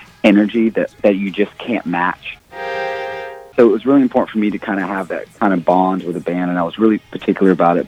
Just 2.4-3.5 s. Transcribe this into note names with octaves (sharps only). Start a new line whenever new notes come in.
G4 G#4 A#4 C5 F5 G5